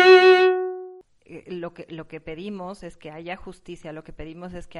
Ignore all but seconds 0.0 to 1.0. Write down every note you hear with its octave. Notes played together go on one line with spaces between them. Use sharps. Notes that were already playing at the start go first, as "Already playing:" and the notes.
Already playing: F#4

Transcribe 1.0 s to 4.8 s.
eh, lo que, lo que pedimos es que haya justicia, lo que pedimos es que